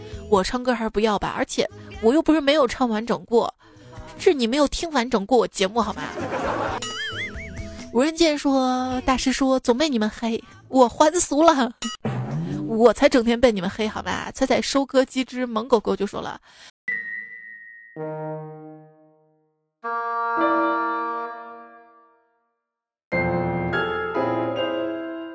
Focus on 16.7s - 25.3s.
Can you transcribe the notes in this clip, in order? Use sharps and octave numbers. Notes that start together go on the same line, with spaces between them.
A#6 B6
D#3
A#3
E4 D5
E1 F2 C5 C7
G#4 A4 F6 G#6
A#2 C4 C#4 E4 G#4 B5
E4 C5 F7